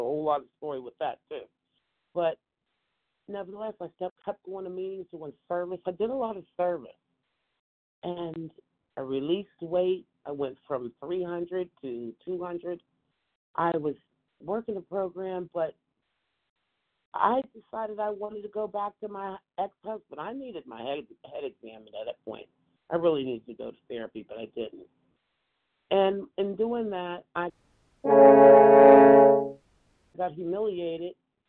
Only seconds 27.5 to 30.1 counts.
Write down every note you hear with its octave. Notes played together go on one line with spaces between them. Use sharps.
C#3 A3 C#4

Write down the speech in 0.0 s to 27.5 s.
whole lot of story with that too. But nevertheless, I kept kept going to meetings, doing service. I did a lot of service, and I released weight. I went from 300 to 200. I was working the program, but I decided I wanted to go back to my ex-husband. I needed my head head examined at that point. I really needed to go to therapy, but I didn't. And in doing that, I